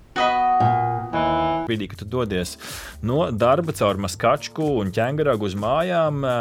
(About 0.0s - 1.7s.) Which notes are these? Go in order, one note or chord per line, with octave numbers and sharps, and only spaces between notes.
B3 F#4 D#5 B5
A#2
D#2 E3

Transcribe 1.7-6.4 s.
brīdī, kad tu dodies no darba caur maskačku un ķēngaragu uz mājām,